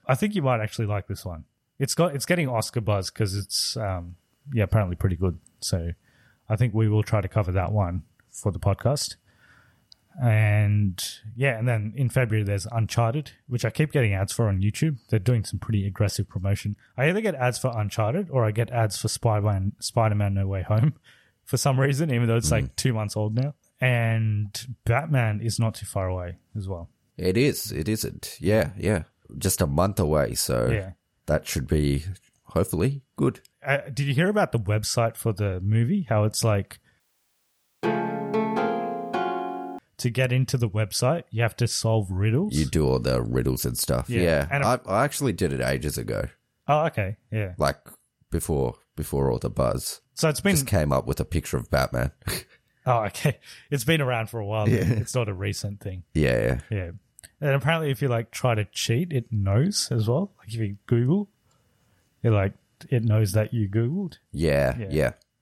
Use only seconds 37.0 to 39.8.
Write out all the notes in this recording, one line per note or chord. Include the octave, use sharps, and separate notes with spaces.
C#3 F3 G#3 A3
A3
A#3 C4 F4 G#4
F#3 C#4 F4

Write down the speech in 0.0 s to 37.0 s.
I think you might actually like this one. It's got it's getting Oscar buzz because it's um yeah apparently pretty good. So I think we will try to cover that one for the podcast. And yeah, and then in February there's Uncharted, which I keep getting ads for on YouTube. They're doing some pretty aggressive promotion. I either get ads for Uncharted or I get ads for Spider-Man, Spider-Man No Way Home for some reason, even though it's like two months old now. And Batman is not too far away as well. It is. It isn't. Yeah, yeah. Just a month away, so Yeah. that should be hopefully good. Uh, did you hear about the website for the movie? How it's like